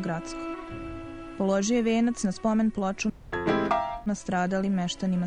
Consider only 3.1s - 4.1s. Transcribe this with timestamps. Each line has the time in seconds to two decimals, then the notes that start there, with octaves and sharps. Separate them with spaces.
3.32 F2 G#6
3.46 A2 E3 G#3 C4 E4 G4
3.71 E5 F5 G5 A#5 D6